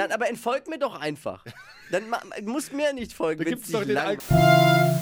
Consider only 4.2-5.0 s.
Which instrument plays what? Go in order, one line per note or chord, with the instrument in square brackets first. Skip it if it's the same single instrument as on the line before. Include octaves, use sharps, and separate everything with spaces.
[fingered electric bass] C#3 E3 [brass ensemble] E4 F4 E5 [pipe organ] F5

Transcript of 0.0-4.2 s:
Dann aber entfolgt mir doch einfach. Dann musst mir nicht folgen, Da gibt es doch den langweilt.